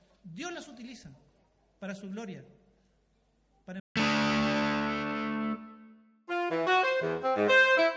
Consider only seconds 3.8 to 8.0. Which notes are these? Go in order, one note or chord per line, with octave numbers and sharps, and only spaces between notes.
A3 D4
F4
E3
F#4
C5
E2
C4
G#2
C5
E4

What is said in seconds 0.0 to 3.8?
Dios las utiliza para su gloria, para